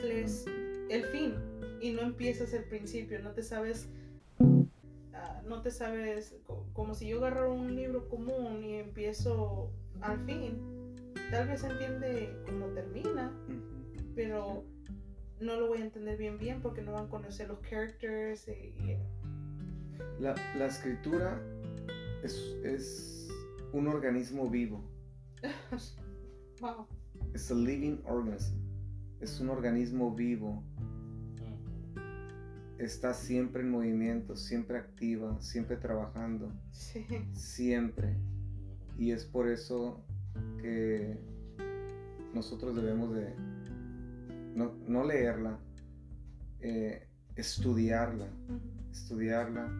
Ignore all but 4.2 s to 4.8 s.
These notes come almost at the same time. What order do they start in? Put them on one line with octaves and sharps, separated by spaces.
B3 C#3 F3